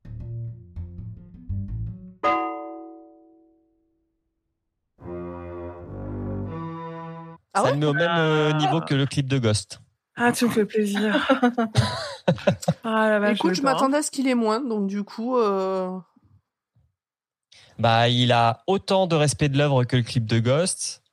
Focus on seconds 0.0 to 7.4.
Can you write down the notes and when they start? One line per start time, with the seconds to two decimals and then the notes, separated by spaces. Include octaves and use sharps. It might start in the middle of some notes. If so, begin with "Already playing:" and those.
0.05 D1
0.20 A#2
0.47 F2
0.76 F2
0.98 A2
1.17 F3
1.34 B3
1.49 G2
1.68 A1
1.87 F#3
2.23 E4 F#4 A4 D5 F#5 B5
5.01 F2
5.88 G1
6.49 E3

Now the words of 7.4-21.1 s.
Ah ça ouais le met au même euh, Ah. niveau que le clip de Ghost. Ah, tu me fais plaisir. ah la vache. Écoute, je peur, hein. m'attendais à ce qu'il ait moins, donc du coup, euh... Bah il a autant de respect de l'œuvre que le clip de Ghost.